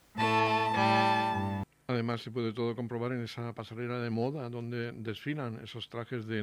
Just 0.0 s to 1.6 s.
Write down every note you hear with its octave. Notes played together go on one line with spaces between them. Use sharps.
A2 A3 A5
A5
A2 G3
G2